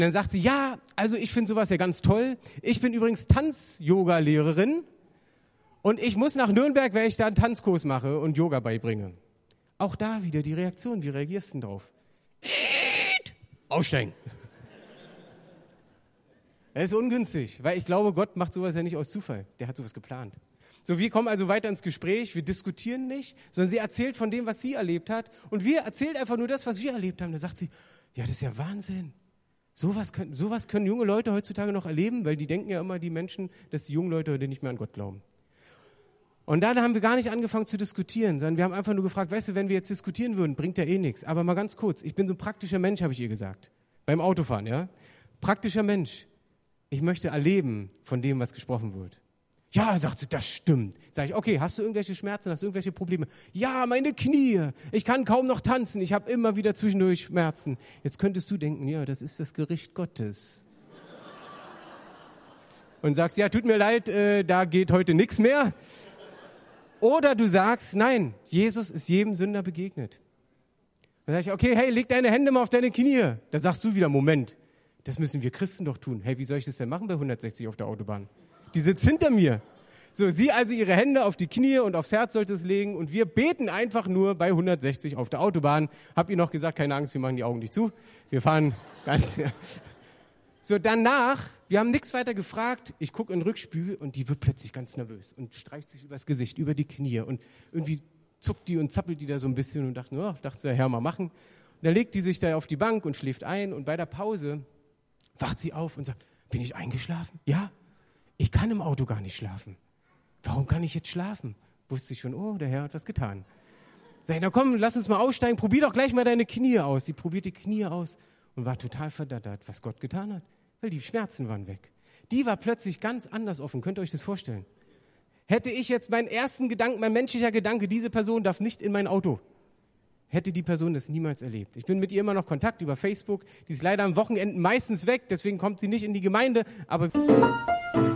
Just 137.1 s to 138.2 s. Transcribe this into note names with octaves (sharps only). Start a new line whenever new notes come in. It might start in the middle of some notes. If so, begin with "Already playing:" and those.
D4
B2 D3 A3 A#3 C4 C#4
A#5 F6
F5
A2 C3 E4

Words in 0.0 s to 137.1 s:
Dann sagt sie, ja, also ich finde sowas ja ganz toll. Ich bin übrigens Tanz-Yoga-Lehrerin und ich muss nach Nürnberg, weil ich da einen Tanzkurs mache und Yoga beibringe. Auch da wieder die Reaktion. Wie reagierst du denn drauf? Aussteigen. Das ist ungünstig, weil ich glaube, Gott macht sowas ja nicht aus Zufall. Der hat sowas geplant. So, wir kommen also weiter ins Gespräch, wir diskutieren nicht, sondern sie erzählt von dem, was sie erlebt hat und wir erzählen einfach nur das, was wir erlebt haben. Da sagt sie, ja, das ist ja Wahnsinn. Sowas können, sowas können junge Leute heutzutage noch erleben, weil die denken ja immer, die Menschen, dass die jungen Leute heute nicht mehr an Gott glauben. Und dann haben wir gar nicht angefangen zu diskutieren, sondern wir haben einfach nur gefragt, weißt du, wenn wir jetzt diskutieren würden, bringt ja eh nichts. Aber mal ganz kurz, ich bin so ein praktischer Mensch, habe ich ihr gesagt. Beim Autofahren, ja? Praktischer Mensch. Ich möchte erleben von dem, was gesprochen wird. Ja, sagt sie, das stimmt. Sag ich, okay, hast du irgendwelche Schmerzen, hast du irgendwelche Probleme? Ja, meine Knie. Ich kann kaum noch tanzen. Ich habe immer wieder zwischendurch Schmerzen. Jetzt könntest du denken, ja, das ist das Gericht Gottes. Und sagst, ja, tut mir leid, äh, da geht heute nichts mehr. Oder du sagst, nein, Jesus ist jedem Sünder begegnet. Dann sage ich, okay, hey, leg deine Hände mal auf deine Knie. Da sagst du wieder, Moment, das müssen wir Christen doch tun. Hey, wie soll ich das denn machen bei 160 auf der Autobahn? Die sitzt hinter mir. So, sie also ihre Hände auf die Knie und aufs Herz sollte es legen und wir beten einfach nur bei 160 auf der Autobahn. Hab ihr noch gesagt, keine Angst, wir machen die Augen nicht zu. Wir fahren ganz, so, danach, wir haben nichts weiter gefragt. Ich gucke in den Rückspiegel und die wird plötzlich ganz nervös und streicht sich übers Gesicht, über die Knie und irgendwie zuckt die und zappelt die da so ein bisschen und dachte, oh, dachte der Herr mal machen. Und dann legt die sich da auf die Bank und schläft ein und bei der Pause wacht sie auf und sagt, bin ich eingeschlafen? Ja, ich kann im Auto gar nicht schlafen. Warum kann ich jetzt schlafen? Wusste ich schon, oh, der Herr hat was getan. Sag ich, na komm, lass uns mal aussteigen, probier doch gleich mal deine Knie aus. Sie probiert die Knie aus und war total verdattert, was Gott getan hat weil die Schmerzen waren weg. Die war plötzlich ganz anders offen. Könnt ihr euch das vorstellen? Hätte ich jetzt meinen ersten Gedanken, mein menschlicher Gedanke, diese Person darf nicht in mein Auto, hätte die Person das niemals erlebt. Ich bin mit ihr immer noch Kontakt über Facebook. Die ist leider am Wochenende meistens weg, deswegen kommt sie nicht in die Gemeinde, aber